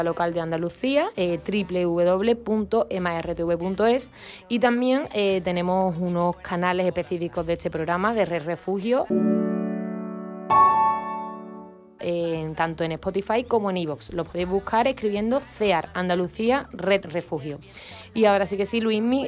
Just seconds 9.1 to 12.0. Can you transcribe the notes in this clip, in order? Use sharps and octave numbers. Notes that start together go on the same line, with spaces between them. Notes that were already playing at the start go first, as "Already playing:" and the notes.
Already playing: F#3 A3 D4
A5 C#6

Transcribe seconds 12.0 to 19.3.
eh, tanto en Spotify como en iVoox. Lo podéis buscar escribiendo CEAR Andalucía Red Refugio. Y ahora sí que sí, Luismi,